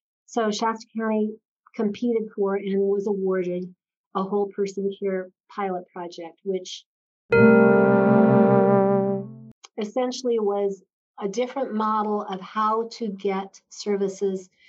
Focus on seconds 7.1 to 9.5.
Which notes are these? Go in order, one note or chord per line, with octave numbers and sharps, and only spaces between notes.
C3 G3 A3 A#4